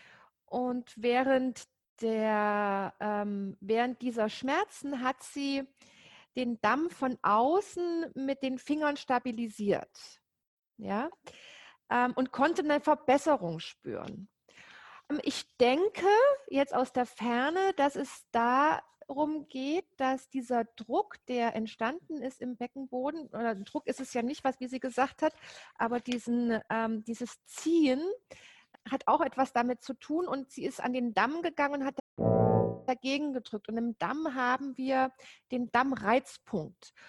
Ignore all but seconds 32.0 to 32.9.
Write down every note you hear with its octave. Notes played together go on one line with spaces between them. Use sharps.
A#1 A2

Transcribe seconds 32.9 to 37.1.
dagegen gedrückt. Und im Damm haben wir den Dammreizpunkt.